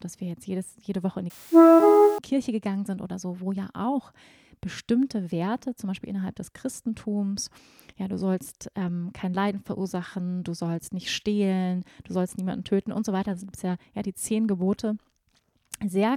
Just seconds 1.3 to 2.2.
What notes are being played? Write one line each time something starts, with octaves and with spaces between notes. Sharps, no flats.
E4
G#4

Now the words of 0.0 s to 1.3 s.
dass wir jetzt jedes, jede Woche in die